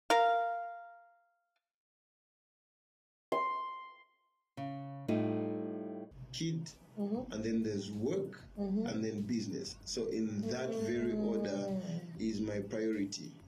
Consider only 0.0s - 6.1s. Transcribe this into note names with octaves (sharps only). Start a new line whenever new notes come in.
A#4 F5
C6
C#3
A2 G3 A3 D#4 F4